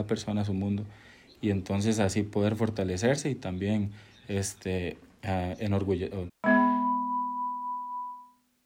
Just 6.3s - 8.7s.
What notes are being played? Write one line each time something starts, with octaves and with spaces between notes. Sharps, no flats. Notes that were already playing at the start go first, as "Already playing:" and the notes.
G#3 B3 B5